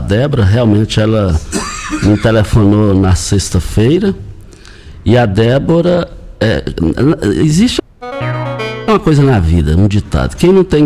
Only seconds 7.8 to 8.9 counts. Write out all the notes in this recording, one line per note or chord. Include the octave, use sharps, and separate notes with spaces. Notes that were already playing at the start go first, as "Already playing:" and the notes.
B3
C#4
B2 D#4
D#4
C#4
A3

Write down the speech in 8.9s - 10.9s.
uma coisa na vida, um ditado: quem não tem